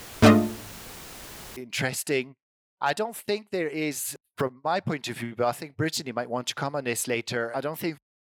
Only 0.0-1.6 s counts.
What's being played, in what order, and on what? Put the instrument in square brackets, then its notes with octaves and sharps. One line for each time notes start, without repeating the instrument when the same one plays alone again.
[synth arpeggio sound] G#2 A3 D4 F4 D#5